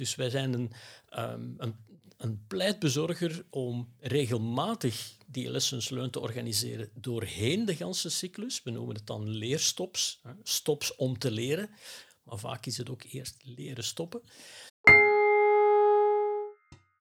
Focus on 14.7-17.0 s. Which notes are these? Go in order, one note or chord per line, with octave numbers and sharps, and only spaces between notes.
G#4 C7